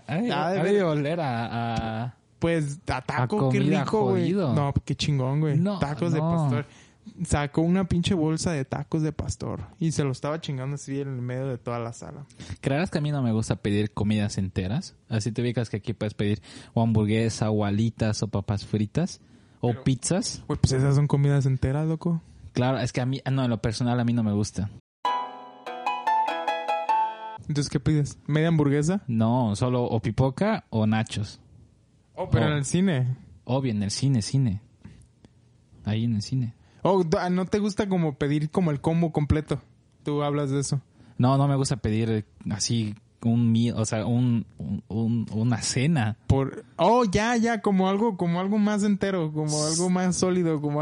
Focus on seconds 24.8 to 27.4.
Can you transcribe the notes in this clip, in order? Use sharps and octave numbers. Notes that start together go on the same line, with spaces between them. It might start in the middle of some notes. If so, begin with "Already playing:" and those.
C3 G#3 B3 G#5 B5
F3 B3 E4
G#5 B5
F5 A5
E3 B3 E4 E5 G#5
E5 G#5
E5 G#5
F3 A3 A5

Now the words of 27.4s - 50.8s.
Entonces, ¿qué pides? ¿Media hamburguesa? No, solo o pipoca o nachos. Oh, pero en el cine. Obvio, en el cine, cine. Ahí en el cine. Oh, da- ¿no te gusta como pedir como el combo completo? Tú hablas de eso. No, no me gusta pedir así un o sea, un, un- un- una cena. Por Oh, ya, ya, como algo como algo más entero, como algo más sólido, como